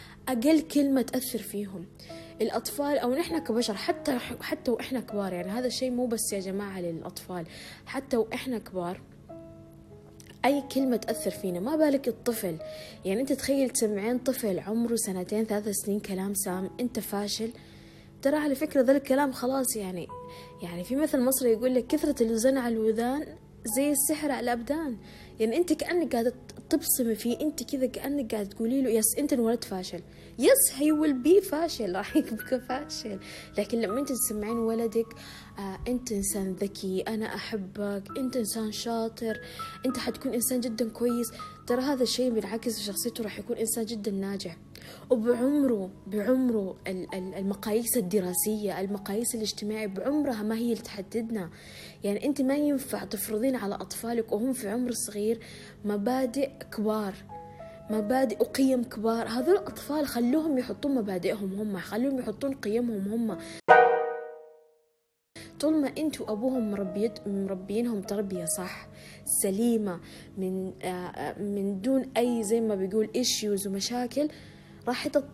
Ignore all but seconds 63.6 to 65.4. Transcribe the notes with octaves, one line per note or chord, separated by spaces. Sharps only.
A#4 B4 D#5 F#5 G5 A#5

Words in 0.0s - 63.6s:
أقل كلمة تأثر فيهم. الأطفال أو نحن كبشر حتى حتى وإحنا كبار يعني هذا الشيء مو بس يا جماعة للأطفال حتى وإحنا كبار أي كلمة تأثر فينا ما بالك الطفل. يعني أنت تخيل تسمعين طفل عمره سنتين ثلاث سنين كلام سام أنت فاشل. ترى على فكرة ذا الكلام خلاص يعني يعني في مثل مصري يقول لك كثرة الزن على الوذان زي السحر على الأبدان. يعني أنت كأنك قاعدة تبصمي فيه أنت كذا كأنك قاعدة تقولي له yes أنت انولدت فاشل. yes he will be فاشل. راح يبقى فاشل. لكن لما أنت تسمعين ولدك آه أنت إنسان ذكي أنا أحبك أنت إنسان شاطر أنت حتكون إنسان جدا كويس ترى هذا الشيء بينعكس في شخصيته راح يكون إنسان جدا ناجح. وبعمره بعمره المقاييس الدراسية المقاييس الاجتماعية بعمرها ما هي اللي تحددنا. يعني أنت ما ينفع تفرضين على أطفالك وهم في عمر صغير مبادئ كبار مبادئ وقيم كبار. هذول الأطفال خلوهم يحطون مبادئهم هم خلوهم يحطون قيمهم هم.